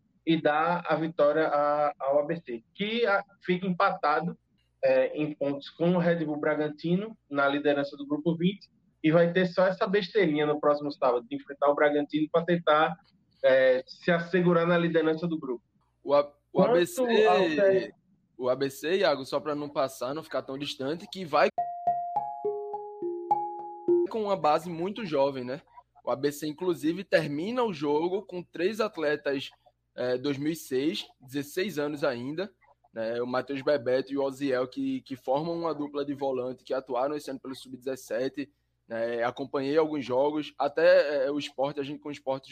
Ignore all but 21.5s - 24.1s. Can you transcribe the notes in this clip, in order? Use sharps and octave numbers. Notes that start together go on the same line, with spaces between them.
F5
F5
G#5
G#4
G#5
F4
G#5
G#5
F4